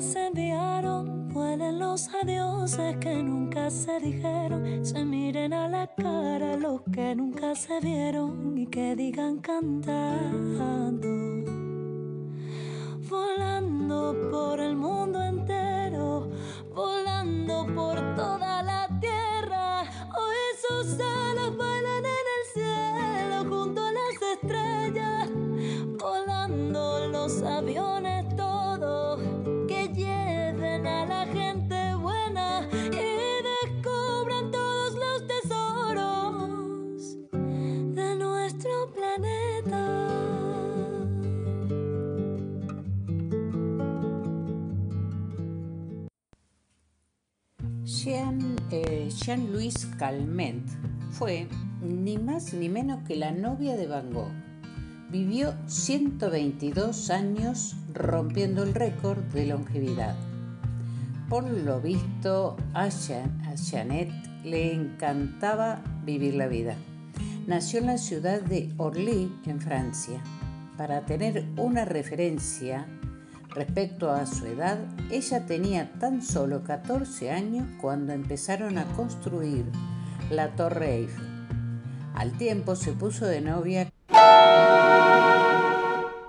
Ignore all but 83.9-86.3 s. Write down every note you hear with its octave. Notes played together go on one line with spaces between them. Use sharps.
F#4 A#4 E5 F#5 A5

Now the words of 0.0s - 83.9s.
se enviaron, vuelen los adioses que nunca se dijeron, se miren a la cara los que nunca se vieron y que digan cantando, volando por el mundo entero volando por toda la tierra. Hoy sus alas bailan en el cielo junto a las estrellas, volando los aviones Jean-Louis Calment fue ni más ni menos que la novia de Van Gogh. Vivió 122 años rompiendo el récord de longevidad. Por lo visto, a, Jean, a Jeannette le encantaba vivir la vida. Nació en la ciudad de Orly, en Francia. Para tener una referencia, Respecto a su edad, ella tenía tan solo 14 años cuando empezaron a construir la Torre Eiffel. Al tiempo se puso de novia